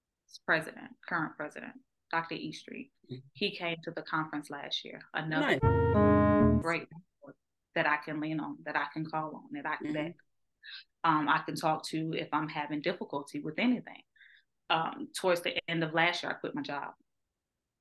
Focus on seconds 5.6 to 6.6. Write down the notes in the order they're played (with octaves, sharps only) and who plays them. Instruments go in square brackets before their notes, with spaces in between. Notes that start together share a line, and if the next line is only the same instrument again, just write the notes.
[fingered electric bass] F2 A2 C#3 [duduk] A#4
[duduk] G#3 [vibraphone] D4 G#4
[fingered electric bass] E2 B2 A3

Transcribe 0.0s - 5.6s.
president, current president, Dr. E Street. Mm-hmm. He came to the conference last year. Another nice.